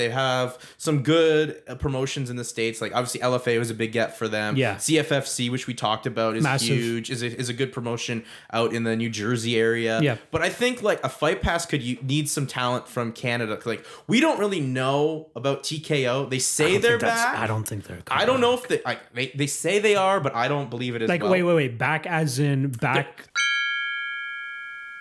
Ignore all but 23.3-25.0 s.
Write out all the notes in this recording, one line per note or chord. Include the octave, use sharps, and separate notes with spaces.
F6 G#6 C#7 D7 G7